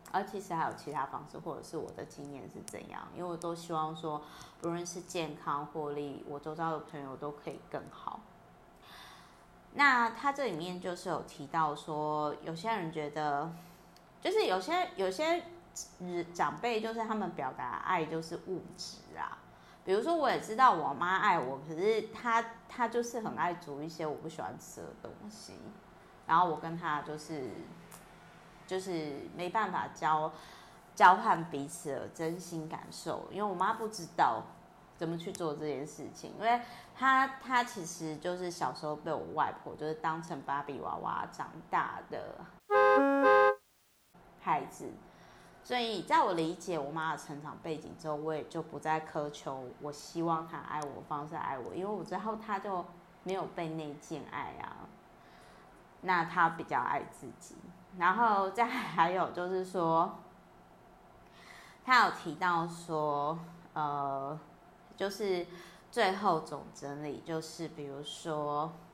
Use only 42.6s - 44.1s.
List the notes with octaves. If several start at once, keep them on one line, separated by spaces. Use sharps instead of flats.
G#4 C5
C#4
G#4 C5